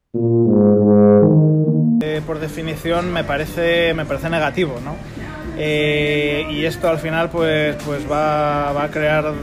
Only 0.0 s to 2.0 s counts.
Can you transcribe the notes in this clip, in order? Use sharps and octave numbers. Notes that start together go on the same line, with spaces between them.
A#2
G#2
G#2
D#3
A#3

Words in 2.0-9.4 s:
por definición, me parece, me parece negativo. ¿no? Eh, y esto al final pues, pues va, va a crear